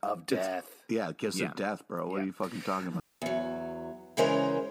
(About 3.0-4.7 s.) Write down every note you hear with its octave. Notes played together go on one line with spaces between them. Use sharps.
E2 F#3
C#3 E3 G#3 C#4 A#4 C5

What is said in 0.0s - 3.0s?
of death. yeah, kiss Yeah. of death, bro. What are you fucking talking about?